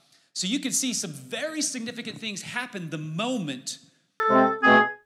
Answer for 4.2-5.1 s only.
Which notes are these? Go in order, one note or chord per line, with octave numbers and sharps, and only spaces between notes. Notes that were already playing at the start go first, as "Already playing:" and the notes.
Already playing: A4
C3 G#3 C4
B2 A3 C4 G#4